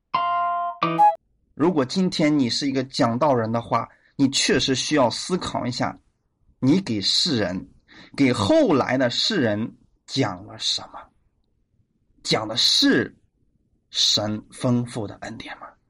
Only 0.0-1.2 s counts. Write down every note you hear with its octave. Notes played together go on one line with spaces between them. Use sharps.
F5 A#5 C6
E3 D#4 D6
E5 G#5